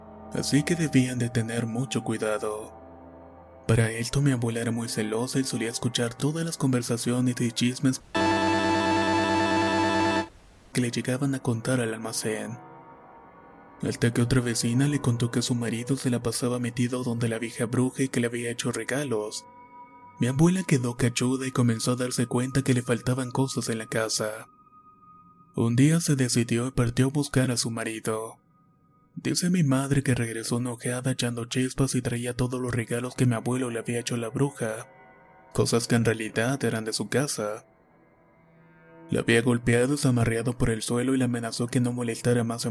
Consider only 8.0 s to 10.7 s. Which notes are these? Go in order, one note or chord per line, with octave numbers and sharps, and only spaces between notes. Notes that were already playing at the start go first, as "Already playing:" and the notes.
G2 E4 A5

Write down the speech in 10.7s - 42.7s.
que le llegaban a contar al almacén. Hasta que otra vecina le contó que su marido se la pasaba metido donde la vieja bruja y que le había hecho regalos, mi abuela quedó cachuda y comenzó a darse cuenta que le faltaban cosas en la casa. Un día se decidió y partió a buscar a su marido. Dice mi madre que regresó enojada echando chispas y traía todos los regalos que mi abuelo le había hecho a la bruja, cosas que en realidad eran de su casa. La había golpeado, desamarreado por el suelo y le amenazó que no molestara más a